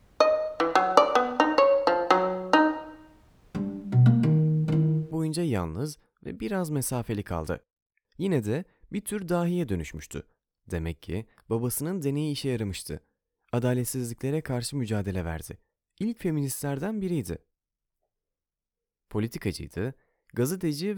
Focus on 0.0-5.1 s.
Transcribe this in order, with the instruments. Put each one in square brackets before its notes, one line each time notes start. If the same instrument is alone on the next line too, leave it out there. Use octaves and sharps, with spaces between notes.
[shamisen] D#5
E3
F#3
D5
B3
D#4
C#5
F3
F#3
D#4
[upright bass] G3 D4
B2
A#3
D#3
D#3 E4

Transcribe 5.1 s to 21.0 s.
boyunca yalnız ve biraz mesafeli kaldı. Yine de bir tür dahiye dönüşmüştü. Demek ki babasının deneyi işe yaramıştı. Adaletsizliklere karşı mücadele verdi. İlk feministlerden biriydi. Politikacıydı, gazeteci